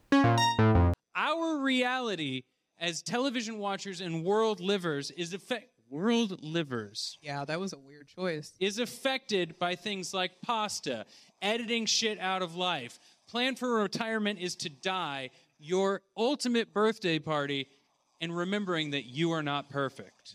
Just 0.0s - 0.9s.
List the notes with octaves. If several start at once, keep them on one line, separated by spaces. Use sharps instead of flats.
C#4
A#2
A#5
A2
F2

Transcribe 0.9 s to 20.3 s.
Our reality as television watchers and world livers is affect world livers Yeah, that was a weird choice. is affected by things like pasta, editing shit out of life. Plan for retirement is to die, your ultimate birthday party, and remembering that you are not perfect.